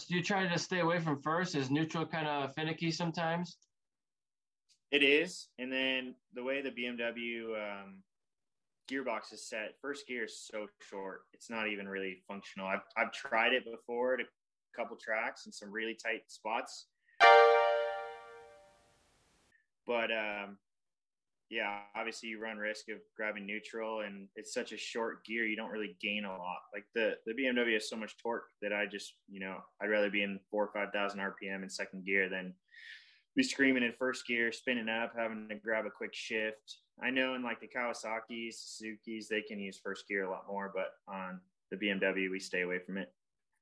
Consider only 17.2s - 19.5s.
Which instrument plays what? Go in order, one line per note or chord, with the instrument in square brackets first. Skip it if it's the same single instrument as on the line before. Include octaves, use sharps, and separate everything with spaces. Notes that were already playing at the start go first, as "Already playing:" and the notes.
[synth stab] A#4 D5 F5 G5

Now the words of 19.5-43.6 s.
but um, yeah, obviously you run risk of grabbing neutral, and it's such a short gear. You don't really gain a lot. Like the the BMW has so much torque that I just you know I'd rather be in four or five thousand RPM in second gear than be screaming in first gear, spinning up, having to grab a quick shift. I know in like the Kawasaki's, Suzuki's, they can use first gear a lot more, but on the BMW, we stay away from it.